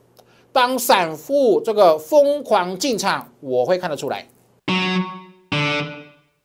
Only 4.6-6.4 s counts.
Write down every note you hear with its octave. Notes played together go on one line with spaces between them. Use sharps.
F#3
D3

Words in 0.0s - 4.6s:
当散户这个疯狂进场，我会看得出来。